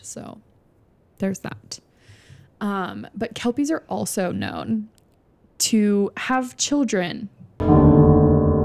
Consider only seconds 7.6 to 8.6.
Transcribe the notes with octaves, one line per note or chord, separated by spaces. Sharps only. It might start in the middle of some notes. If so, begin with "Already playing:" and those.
Already playing: F1
D#2 D3
F1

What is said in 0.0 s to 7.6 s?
So, there's that. Um, but Kelpies are also known to have children